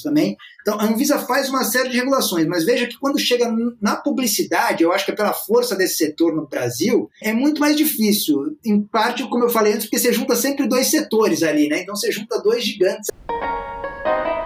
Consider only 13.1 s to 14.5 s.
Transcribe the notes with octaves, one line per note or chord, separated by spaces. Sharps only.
A#4
C#4 A#4 A#5
C#5
B3 C4 D#4 F#4 D#5
E4 E5